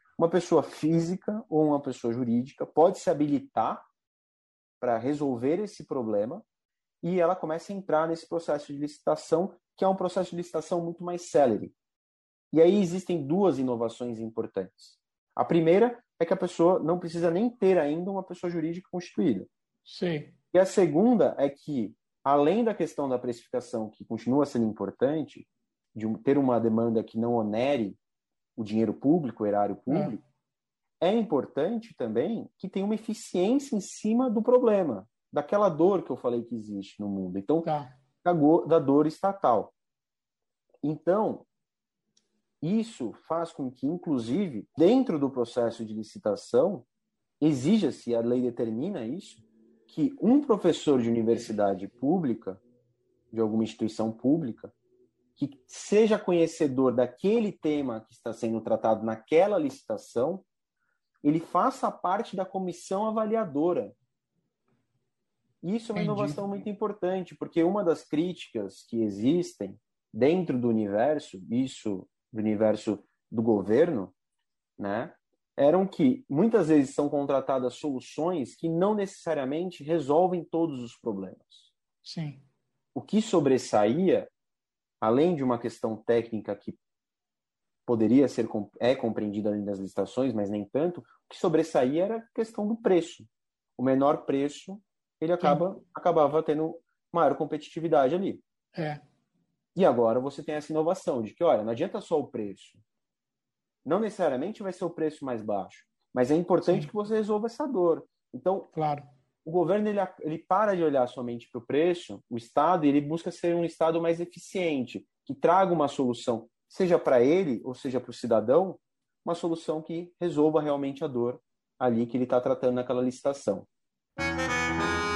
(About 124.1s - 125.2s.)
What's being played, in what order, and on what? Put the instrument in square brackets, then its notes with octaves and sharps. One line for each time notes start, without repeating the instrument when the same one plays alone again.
[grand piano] E2 [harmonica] C#4
[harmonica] C4
[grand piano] E2 [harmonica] B3
[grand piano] E2
[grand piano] F2 [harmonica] G#3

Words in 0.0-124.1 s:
Uma pessoa física ou uma pessoa jurídica pode se habilitar para resolver esse problema e ela começa a entrar nesse processo de licitação, que é um processo de licitação muito mais célere. E aí existem duas inovações importantes. A primeira é que a pessoa não precisa nem ter ainda uma pessoa jurídica constituída. Sim. E a segunda é que, além da questão da precificação, que continua sendo importante, de ter uma demanda que não onere o dinheiro público, o erário público, é importante também que tenha uma eficiência em cima do problema, daquela dor que eu falei que existe no mundo. Então, tá. da, da dor estatal. Então, isso faz com que, inclusive, dentro do processo de licitação, exija-se, a lei determina isso, que um professor de universidade pública, de alguma instituição pública, que seja conhecedor daquele tema que está sendo tratado naquela licitação, ele faça parte da comissão avaliadora. Isso é uma Entendi. inovação muito importante, porque uma das críticas que existem dentro do universo, isso do universo do governo, né, eram que muitas vezes são contratadas soluções que não necessariamente resolvem todos os problemas. Sim. O que sobressaía, além de uma questão técnica que poderia ser é compreendida além das licitações, mas nem tanto, o que sobressaía era a questão do preço. O menor preço, ele acaba, acabava tendo maior competitividade ali. É. E agora você tem essa inovação de que, olha, não adianta só o preço. Não necessariamente vai ser o preço mais baixo, mas é importante Sim. que você resolva essa dor. Então, claro. o governo ele, ele para de olhar somente para o preço, o Estado ele busca ser um Estado mais eficiente, que traga uma solução seja para ele ou seja para o cidadão, uma solução que resolva realmente a dor ali que ele está tratando naquela licitação.